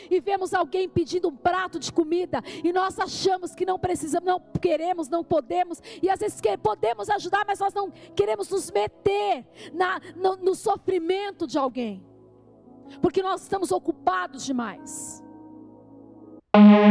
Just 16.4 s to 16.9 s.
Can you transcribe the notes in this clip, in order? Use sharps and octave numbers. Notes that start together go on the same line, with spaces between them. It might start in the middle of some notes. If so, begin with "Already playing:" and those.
G#3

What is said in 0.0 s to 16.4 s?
e vemos alguém pedindo um prato de comida e nós achamos que não precisamos, não queremos, não podemos, e às vezes podemos ajudar, mas nós não queremos nos meter na, no, no sofrimento de alguém, porque nós estamos ocupados demais